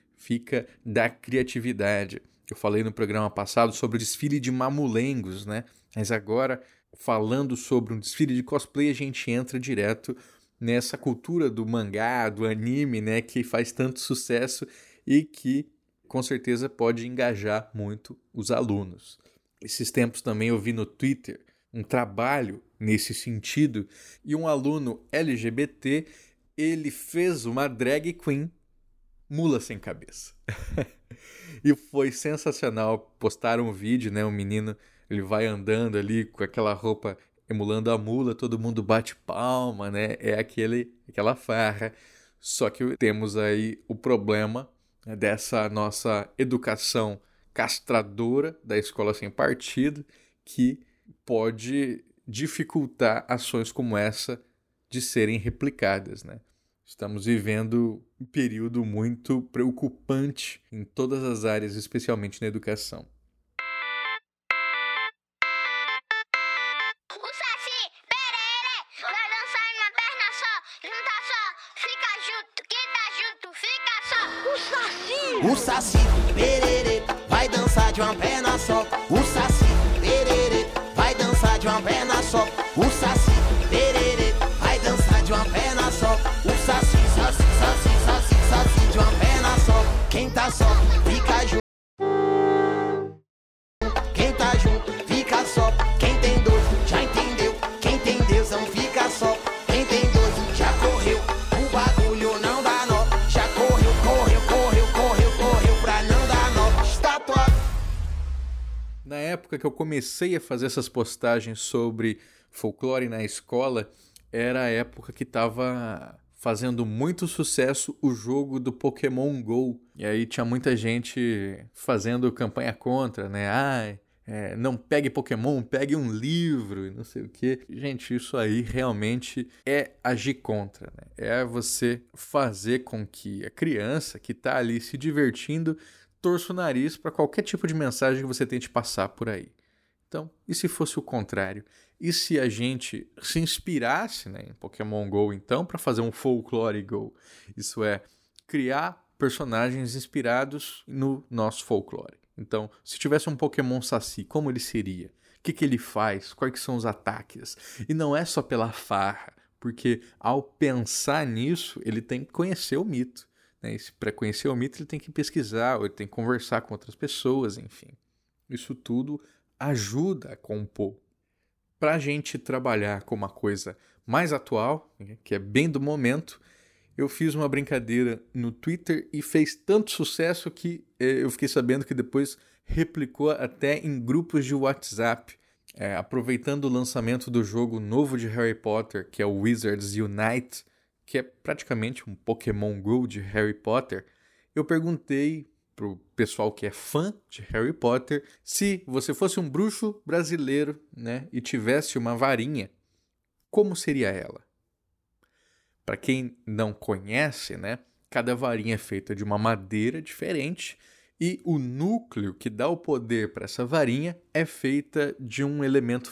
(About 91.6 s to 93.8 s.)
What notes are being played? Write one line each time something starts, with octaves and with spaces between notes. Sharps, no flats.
G#2 D#3 G4